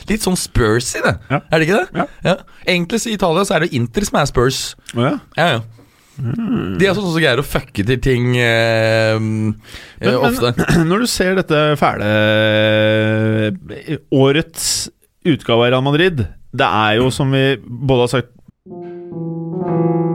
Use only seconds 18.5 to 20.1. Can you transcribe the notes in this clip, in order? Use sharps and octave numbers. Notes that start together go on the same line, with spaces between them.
F#3
F3
E3
F#3
F3
E3
F3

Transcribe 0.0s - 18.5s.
Litt sånn Spurs i det, Ja. er det ikke det? Ja. Egentlig i Italia så er det Inter som er Spurs. Å ja. Ja, ja. De er sånne som greier å fucke til ting eh, eh, Men- men- Når du ser dette fæle eh, Årets utgave av Real Madrid Det er jo som vi både har sagt